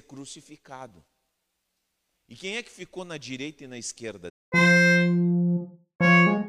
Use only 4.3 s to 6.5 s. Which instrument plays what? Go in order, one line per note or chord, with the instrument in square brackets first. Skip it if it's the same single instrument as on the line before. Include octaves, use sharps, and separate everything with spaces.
[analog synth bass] F3 [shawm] C5
[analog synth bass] F3 [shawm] C#5
[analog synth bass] G#3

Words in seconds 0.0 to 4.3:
crucificado. E quem é que ficou na direita e na esquerda